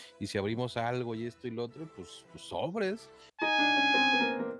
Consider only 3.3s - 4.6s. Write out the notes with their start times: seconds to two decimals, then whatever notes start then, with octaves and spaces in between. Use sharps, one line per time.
3.41 D#4 G#5
3.58 D4
3.76 C#4
3.94 C4
4.12 B3
4.20 A#3
4.39 A#3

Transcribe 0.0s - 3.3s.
si abrimos algo y esto y lo otro, pues, pues, sobres.